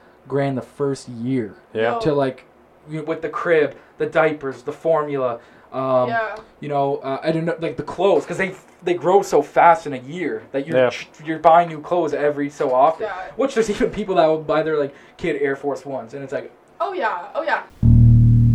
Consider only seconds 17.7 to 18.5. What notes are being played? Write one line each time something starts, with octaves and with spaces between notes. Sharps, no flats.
D#1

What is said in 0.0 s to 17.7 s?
grand the first year Yeah. To like you know, with the crib, the diapers, the formula, um, yeah. you know, uh, I don't know, like the clothes, because they they grow so fast in a year that you're Yeah. you're buying new clothes every so often. Yeah. Which there's even people that will buy their like kid Air Force Ones, and it's like Oh yeah. Oh yeah.